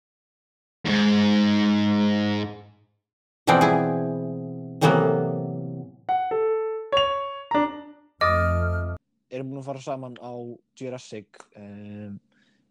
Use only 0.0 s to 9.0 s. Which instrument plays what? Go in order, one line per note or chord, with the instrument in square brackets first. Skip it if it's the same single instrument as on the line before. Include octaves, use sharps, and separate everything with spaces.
[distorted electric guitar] D#2 G#2
[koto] B2 E3 F3 B3 C4 D5
E4 G#4
A2 C3 E3 F#3 A#3 B3
[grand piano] F#5
A4
C#5 F7
D4 A#5
[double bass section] F2 A3 [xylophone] D#5 [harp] D6 D#6 A6 [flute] F6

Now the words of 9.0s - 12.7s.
erum búin að fara saman á Jurassic um,